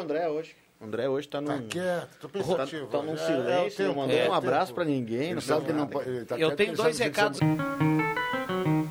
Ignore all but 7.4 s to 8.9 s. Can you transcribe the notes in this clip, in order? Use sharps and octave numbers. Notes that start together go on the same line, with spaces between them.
D#3
C#4
D#3
A4
B4
C4
F#3
D#3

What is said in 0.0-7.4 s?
André hoje. O André hoje tá num. Tá quieto, tô pensativo. Tá, tá num É, é o silêncio, tempo, não mandou é um abraço tempo. pra ninguém. Ele Não sabe que não pode- ele tá Eu tenho ele dois recados